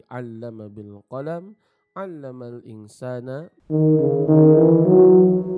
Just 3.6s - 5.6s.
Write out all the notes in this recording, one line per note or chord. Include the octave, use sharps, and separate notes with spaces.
D#3
C#3
D#3
E3
F#3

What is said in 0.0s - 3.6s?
'allama bil qalam 'allamal insana